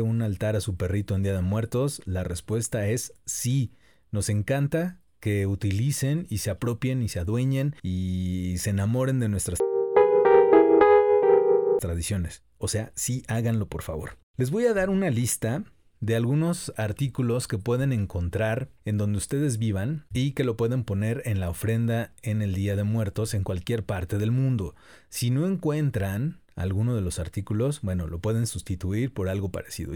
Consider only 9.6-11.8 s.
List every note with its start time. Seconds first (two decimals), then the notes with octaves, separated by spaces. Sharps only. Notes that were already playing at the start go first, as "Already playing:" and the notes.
Already playing: G4 A#4
9.96 G#4 B4
10.25 G4 A#4
10.53 E4 G#4
10.81 G#4 B4
11.23 G4 A#4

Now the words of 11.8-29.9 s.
tradiciones. O sea, sí háganlo por favor. Les voy a dar una lista de algunos artículos que pueden encontrar en donde ustedes vivan y que lo pueden poner en la ofrenda en el Día de Muertos en cualquier parte del mundo. Si no encuentran alguno de los artículos, bueno, lo pueden sustituir por algo parecido.